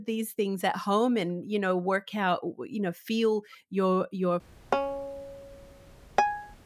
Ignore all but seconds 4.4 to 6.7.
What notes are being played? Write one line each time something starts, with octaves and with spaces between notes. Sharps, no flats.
C#4
G#5